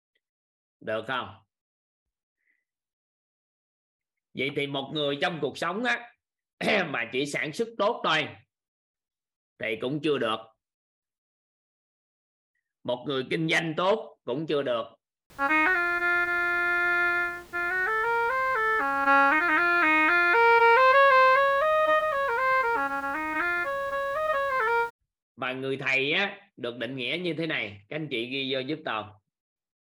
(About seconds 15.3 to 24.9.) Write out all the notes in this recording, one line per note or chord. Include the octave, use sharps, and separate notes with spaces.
C#4
D#4
F#4
F4
F4
F4
F4
F#4
A4
A#4
C5
A4
C#4
C#4
D#4
F4
D#4
F4
D#4
F4
A#4
A#4
C5
C#5
C5
C#5
D#5
D#5
D#5
C#5
A#4
C5
A#4
C#4
C#4
C#4
D#4
D#4
F4
C#5
C#5
D#5
D#5
C#5
C5
A4
A#4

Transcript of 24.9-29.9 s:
Và người thầy á, được định nghĩa như thế này. Các anh chị ghi vô giúp toàn